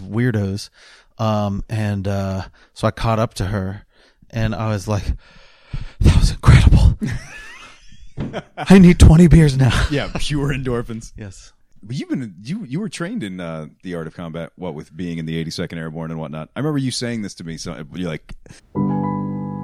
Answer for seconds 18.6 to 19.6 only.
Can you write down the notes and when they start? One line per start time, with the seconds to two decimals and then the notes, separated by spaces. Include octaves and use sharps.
18.75 G2 D3 G3 B3 B5
18.90 G#5
19.03 B5